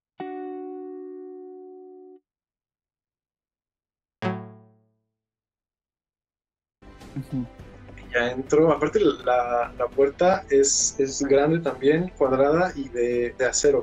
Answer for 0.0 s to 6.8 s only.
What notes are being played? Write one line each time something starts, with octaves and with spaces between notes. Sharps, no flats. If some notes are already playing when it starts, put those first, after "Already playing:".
D4 F#4 F#5
A2 F#3